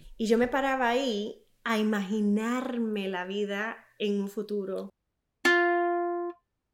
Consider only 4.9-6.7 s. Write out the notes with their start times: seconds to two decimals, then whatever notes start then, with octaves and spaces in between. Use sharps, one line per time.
5.45 F4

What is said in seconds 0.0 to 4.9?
Y yo me paraba ahí a imaginarme la vida en un futuro.